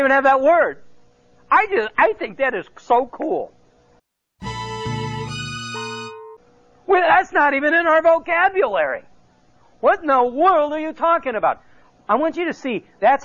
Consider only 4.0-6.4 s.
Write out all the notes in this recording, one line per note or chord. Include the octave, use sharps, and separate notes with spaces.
A#1 G#3 A4 B5
C#2 A#2 D3
D#6 F#6
A4 A#5 C6